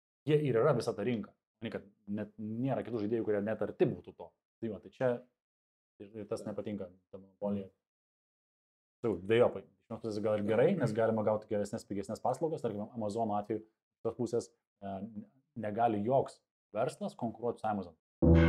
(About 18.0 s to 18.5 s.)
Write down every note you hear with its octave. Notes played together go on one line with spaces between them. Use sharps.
E2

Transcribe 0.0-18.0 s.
jie ir yra visa ta rinka. Ne, kad net nėra kitų žaidėjų, kurie net arti būtų to. Tai, va, tai čia ir, ir tas nepatinka, ta monopolija. Tai dviejopai. Iš vienos pusės gal ir gerai, nes galima gauti geresnės, pigesnės paslaugas, tarkim, Amazon atveju iš tos pusės e, negali joks verslas konkuruoti su Amazon.